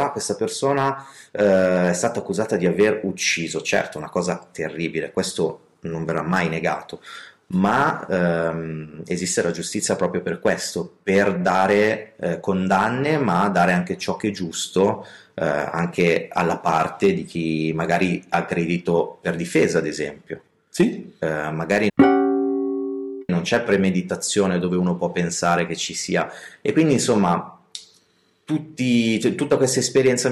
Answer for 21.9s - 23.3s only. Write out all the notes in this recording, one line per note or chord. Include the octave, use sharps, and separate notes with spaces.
C#4 G4 F#5